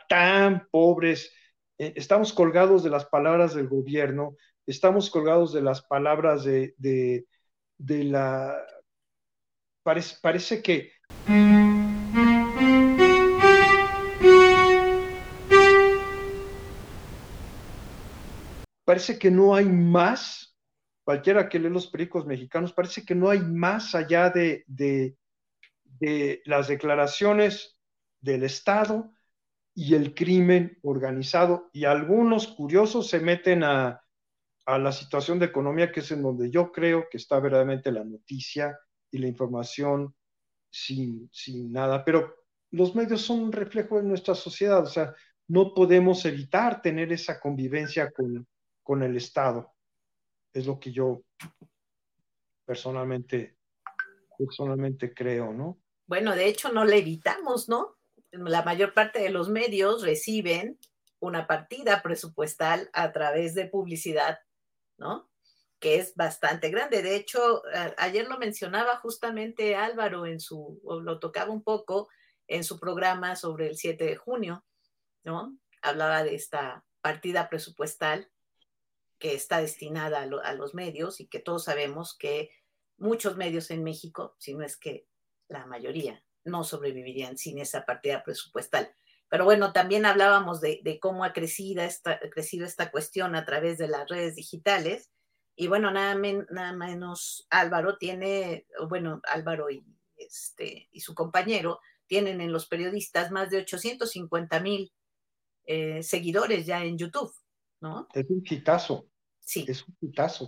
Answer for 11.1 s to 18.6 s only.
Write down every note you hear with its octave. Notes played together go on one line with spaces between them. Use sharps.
G#3
A#3
C4
F#4
G4
F#4
G4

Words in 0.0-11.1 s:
tan pobres, eh, estamos colgados de las palabras del gobierno, estamos colgados de las palabras de, de, la... Parece, parece, que,